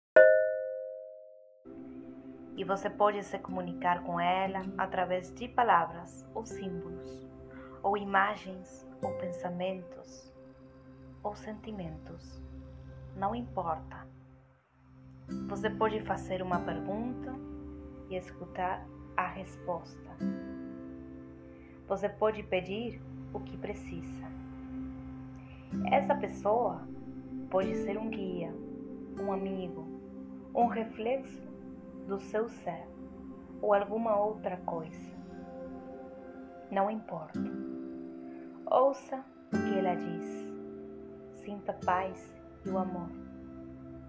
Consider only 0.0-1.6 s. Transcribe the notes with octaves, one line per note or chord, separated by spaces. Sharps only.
C5 D#5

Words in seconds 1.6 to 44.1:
E você pode se comunicar com ela através de palavras ou símbolos, ou imagens, ou pensamentos, ou sentimentos. Não importa. Você pode fazer uma pergunta e escutar a resposta. Você pode pedir o que precisa. Essa pessoa pode ser um guia, um amigo, um reflexo do seu ser ou alguma outra coisa. Não importa. Ouça o que ela diz. Sinta paz e o amor.